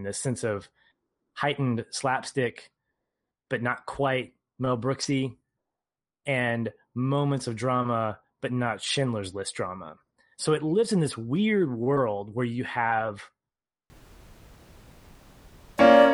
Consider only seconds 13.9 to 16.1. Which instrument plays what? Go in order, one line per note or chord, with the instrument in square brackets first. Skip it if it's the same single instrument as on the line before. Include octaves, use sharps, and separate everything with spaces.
[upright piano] A#3 C#4 [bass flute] D5